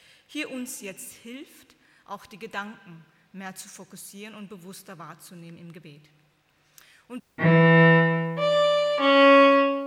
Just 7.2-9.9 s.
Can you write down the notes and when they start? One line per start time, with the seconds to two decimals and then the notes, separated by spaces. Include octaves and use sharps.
7.39 E3
8.40 D5
9.02 C#4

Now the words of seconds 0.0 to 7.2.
hier uns jetzt hilft, auch die Gedanken mehr zu fokussieren und bewusster wahrzunehmen im Gebet. Und